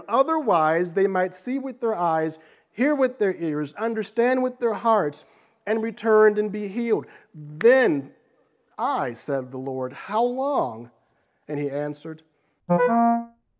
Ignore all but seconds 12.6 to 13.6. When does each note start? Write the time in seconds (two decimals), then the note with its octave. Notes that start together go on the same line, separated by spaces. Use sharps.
12.70 F3
12.79 B4
12.88 A#3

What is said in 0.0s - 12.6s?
Otherwise, they might see with their eyes, hear with their ears, understand with their hearts, and return and be healed. Then I, said the Lord, How long? And he answered,